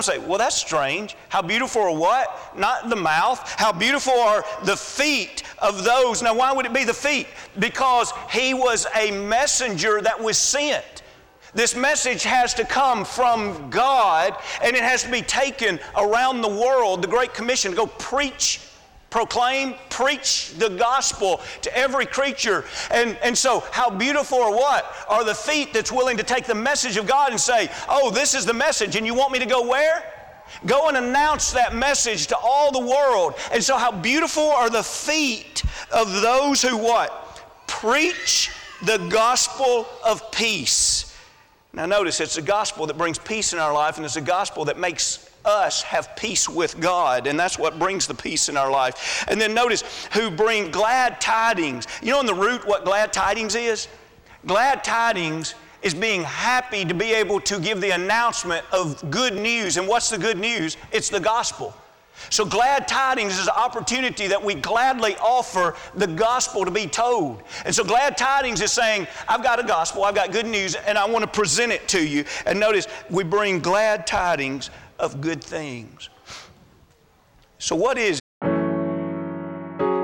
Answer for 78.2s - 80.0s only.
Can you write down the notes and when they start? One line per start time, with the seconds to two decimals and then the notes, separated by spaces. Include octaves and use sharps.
78.42 F#2 E3 A3 C#4
79.79 F#3 C#4 G#4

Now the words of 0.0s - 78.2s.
and say, Well, that's strange. How beautiful are what? Not the mouth. How beautiful are the feet of those. Now, why would it be the feet? Because he was a messenger that was sent. This message has to come from God and it has to be taken around the world. The Great Commission to go preach proclaim, preach the gospel to every creature. And, and so, how beautiful or what are the feet that's willing to take the message of God and say, Oh, this is the message, and you want me to go where? Go and announce that message to all the world. And so, how beautiful are the feet of those who what? Preach the gospel of peace. Now, notice it's a gospel that brings peace in our life, and it's a gospel that makes us have peace with God, and that's what brings the peace in our life. And then notice who bring glad tidings. You know, in the root, what glad tidings is? Glad tidings is being happy to be able to give the announcement of good news. And what's the good news? It's the gospel. So, glad tidings is an opportunity that we gladly offer the gospel to be told. And so, glad tidings is saying, I've got a gospel, I've got good news, and I want to present it to you. And notice, we bring glad tidings of good things. So, what is